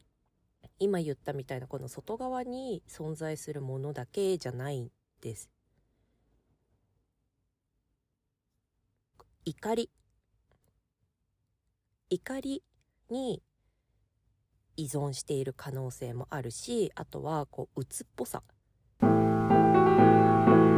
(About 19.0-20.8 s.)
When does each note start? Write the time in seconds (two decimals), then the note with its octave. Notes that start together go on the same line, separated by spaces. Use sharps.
19.02 A2 E3 G4
19.50 A2 G4
19.54 E3
19.62 G4
19.74 F#4
19.86 G4
19.98 A2 E3 G4
20.47 A2 E3 F#4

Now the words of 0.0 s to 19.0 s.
今言ったみたいなこの外側に存在するものだけじゃないんです。怒り。怒りに依存している可能性もあるし、あとはこう鬱っぽさ。